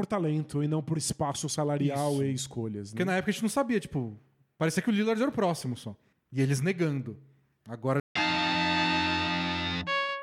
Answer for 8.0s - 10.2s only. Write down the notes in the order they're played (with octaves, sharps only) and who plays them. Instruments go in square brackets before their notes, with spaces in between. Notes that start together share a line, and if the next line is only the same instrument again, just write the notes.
[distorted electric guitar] F2 F5 [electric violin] D#4 A5
[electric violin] C#5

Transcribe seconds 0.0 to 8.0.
talento e não por espaço salarial Isso. e escolhas. Porque Né? na época a gente não sabia, tipo, parecia que o Lillard era o próximo só. E eles negando. Agora